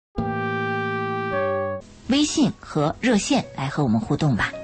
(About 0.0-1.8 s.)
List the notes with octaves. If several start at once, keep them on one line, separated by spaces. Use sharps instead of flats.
A2 E3 A#3 G4
G2 C#5